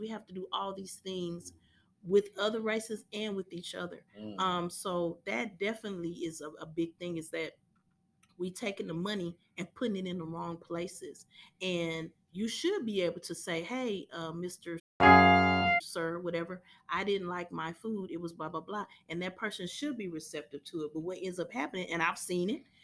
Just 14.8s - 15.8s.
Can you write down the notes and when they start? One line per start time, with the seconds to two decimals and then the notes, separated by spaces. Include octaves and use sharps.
15.00 F#2 G#4 F5